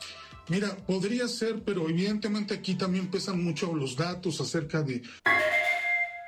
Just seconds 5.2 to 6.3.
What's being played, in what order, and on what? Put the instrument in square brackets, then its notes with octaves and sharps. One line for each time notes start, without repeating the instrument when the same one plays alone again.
[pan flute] F5 [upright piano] G#6 B6
[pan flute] D#5
F5
F5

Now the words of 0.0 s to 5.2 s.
Mira, podría ser, pero evidentemente aquí también pesan mucho los datos acerca de